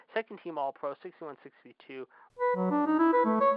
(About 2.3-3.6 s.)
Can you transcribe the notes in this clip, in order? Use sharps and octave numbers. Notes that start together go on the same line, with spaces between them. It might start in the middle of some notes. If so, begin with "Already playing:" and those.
B4
F#3
D4
D#4
E4
B4
A3
C#5